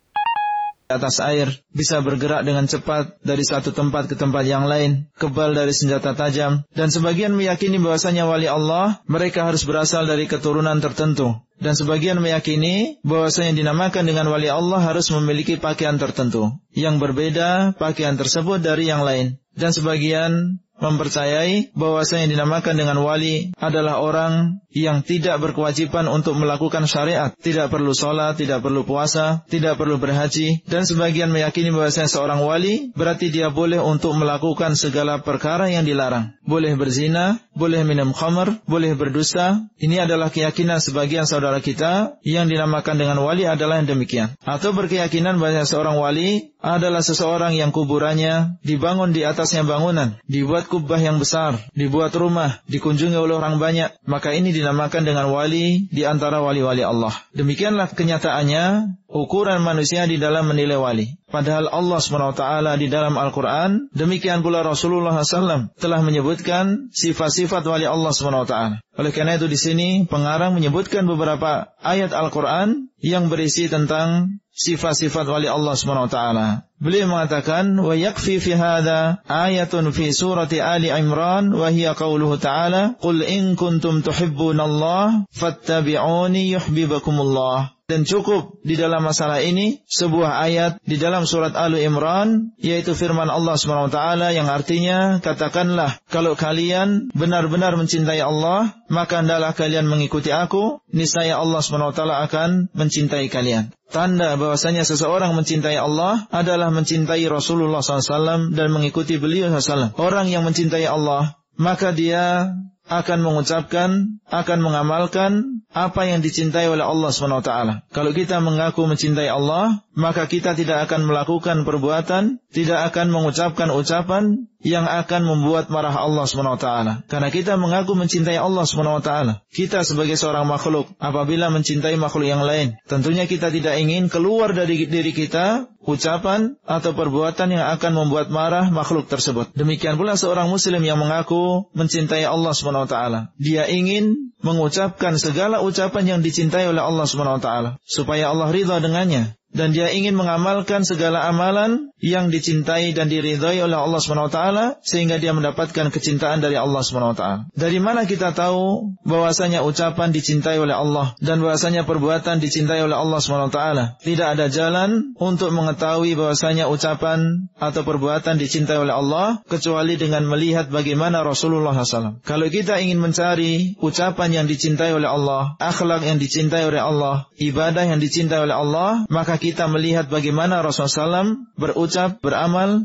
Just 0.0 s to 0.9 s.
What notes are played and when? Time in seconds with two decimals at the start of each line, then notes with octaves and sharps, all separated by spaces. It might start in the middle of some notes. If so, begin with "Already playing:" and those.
0.16 G#5
0.26 A#5
0.36 G#5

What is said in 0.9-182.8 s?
atas air, bisa bergerak dengan cepat dari satu tempat ke tempat yang lain, kebal dari senjata tajam, dan sebagian meyakini bahwasanya wali Allah mereka harus berasal dari keturunan tertentu, dan sebagian meyakini bahwasanya dinamakan dengan wali Allah harus memiliki pakaian tertentu. Yang berbeda pakaian tersebut dari yang lain. Dan sebagian mempercayai bahwasanya yang dinamakan dengan wali adalah orang yang tidak berkewajiban untuk melakukan syariat, tidak perlu sholat, tidak perlu puasa, tidak perlu berhaji, dan sebagian meyakini bahwasanya seorang wali berarti dia boleh untuk melakukan segala perkara yang dilarang, boleh berzina, boleh minum khamr, boleh berdusta. Ini adalah keyakinan sebagian saudara kita yang dinamakan dengan wali adalah yang demikian, atau berkeyakinan bahwa seorang wali adalah seseorang yang kuburannya dibangun di atasnya bangunan, dibuat kubah yang besar, dibuat rumah, dikunjungi oleh orang banyak, maka ini dinamakan dengan wali di antara wali-wali Allah. Demikianlah kenyataannya ukuran manusia di dalam menilai wali. Padahal Allah SWT di dalam Al-Quran, demikian pula Rasulullah SAW telah menyebutkan sifat-sifat wali Allah SWT. Oleh karena itu di sini pengarang menyebutkan beberapa ayat Al-Quran yang berisi tentang sifat-sifat wali Allah SWT. Beliau mengatakan, "Wa yakfi fi hadha ayatun fi surati Ali Imran wa hiya qauluhu ta'ala, "Qul in kuntum tuhibbunallaha fattabi'uni yuhibbukumullah." Dan cukup di dalam masalah ini sebuah ayat di dalam surat Al Imran yaitu firman Allah SWT yang artinya katakanlah kalau kalian benar-benar mencintai Allah maka hendaklah kalian mengikuti aku niscaya Allah SWT akan mencintai kalian. Tanda bahwasanya seseorang mencintai Allah adalah mencintai Rasulullah SAW dan mengikuti beliau SAW. Orang yang mencintai Allah maka dia akan mengucapkan, akan mengamalkan apa yang dicintai oleh Allah SWT. Kalau kita mengaku mencintai Allah, maka kita tidak akan melakukan perbuatan, tidak akan mengucapkan ucapan yang akan membuat marah Allah SWT. Karena kita mengaku mencintai Allah SWT. Kita sebagai seorang makhluk, apabila mencintai makhluk yang lain, tentunya kita tidak ingin keluar dari diri kita ucapan atau perbuatan yang akan membuat marah makhluk tersebut. Demikian pula seorang muslim yang mengaku mencintai Allah SWT. Dia ingin mengucapkan segala ucapan yang dicintai oleh Allah SWT. Supaya Allah ridha dengannya dan dia ingin mengamalkan segala amalan yang dicintai dan diridhai oleh Allah SWT sehingga dia mendapatkan kecintaan dari Allah SWT. Dari mana kita tahu bahwasanya ucapan dicintai oleh Allah dan bahwasanya perbuatan dicintai oleh Allah SWT? Tidak ada jalan untuk mengetahui bahwasanya ucapan atau perbuatan dicintai oleh Allah kecuali dengan melihat bagaimana Rasulullah SAW. Kalau kita ingin mencari ucapan yang dicintai oleh Allah, akhlak yang dicintai oleh Allah, ibadah yang dicintai oleh Allah, maka kita melihat bagaimana Rasulullah SAW berucap, beramal,